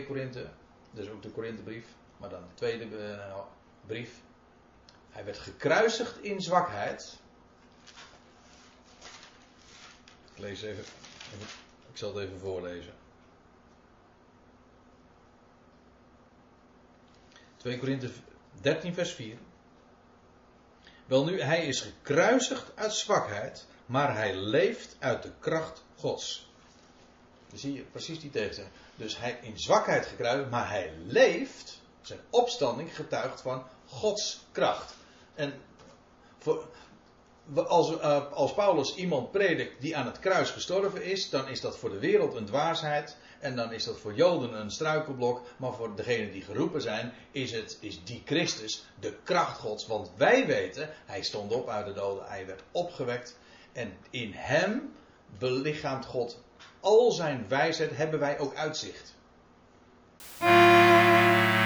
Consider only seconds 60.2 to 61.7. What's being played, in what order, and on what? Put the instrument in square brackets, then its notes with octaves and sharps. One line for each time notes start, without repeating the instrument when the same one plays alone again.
[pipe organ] A2 F#3 A3 [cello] F4